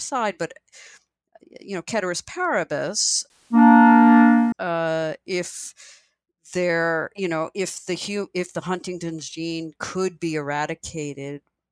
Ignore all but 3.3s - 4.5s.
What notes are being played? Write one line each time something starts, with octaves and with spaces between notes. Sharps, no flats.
A#3 D4